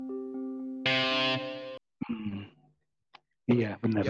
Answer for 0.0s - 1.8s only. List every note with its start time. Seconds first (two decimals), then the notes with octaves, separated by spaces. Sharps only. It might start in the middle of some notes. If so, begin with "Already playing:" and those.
Already playing: C4
0.09 G4
0.34 C4
0.59 C4
0.85 C3 C5
1.11 D4
1.37 C5
1.62 C5